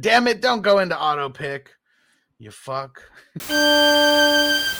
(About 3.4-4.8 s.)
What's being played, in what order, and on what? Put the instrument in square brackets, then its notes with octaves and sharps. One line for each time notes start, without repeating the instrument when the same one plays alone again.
[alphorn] D4 [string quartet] G6